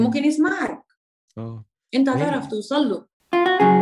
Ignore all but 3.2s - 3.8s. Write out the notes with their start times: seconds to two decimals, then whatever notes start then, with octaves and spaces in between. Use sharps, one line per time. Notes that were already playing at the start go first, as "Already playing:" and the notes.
3.33 F4
3.46 F#4
3.60 C#3 F#3 G#4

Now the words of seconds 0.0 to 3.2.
ممكن يسمعك. آه. أنت وهي- هتعرف توصل له.